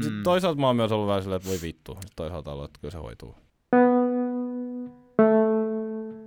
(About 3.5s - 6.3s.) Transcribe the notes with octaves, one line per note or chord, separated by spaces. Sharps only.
B3
A3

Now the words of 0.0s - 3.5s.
sit Mm. toisaalta mä oon myös ollut vähän silleen, että voi vittu. Sit toisaalta ollut, että kyllä se hoituu.